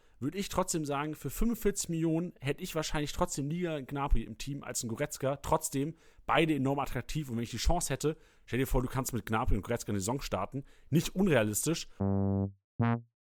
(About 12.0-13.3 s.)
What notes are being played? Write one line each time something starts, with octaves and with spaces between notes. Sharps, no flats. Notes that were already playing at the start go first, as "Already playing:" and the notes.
Already playing: G2
A#2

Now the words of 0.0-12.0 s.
würde ich trotzdem sagen, für 45 Millionen hätte ich wahrscheinlich trotzdem lieber einen Gnabry im Team als einen Goretzka. Trotzdem beide enorm attraktiv und wenn ich die Chance hätte, stell dir vor, du kannst mit Gnabry und Goretzka eine Saison starten. Nicht unrealistisch,